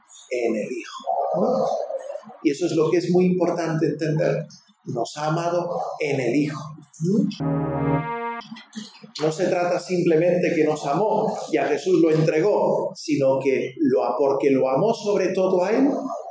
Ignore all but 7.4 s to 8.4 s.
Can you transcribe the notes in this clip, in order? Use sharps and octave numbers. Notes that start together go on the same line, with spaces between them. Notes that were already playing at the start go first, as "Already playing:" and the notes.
Already playing: D#2 C#3
A#3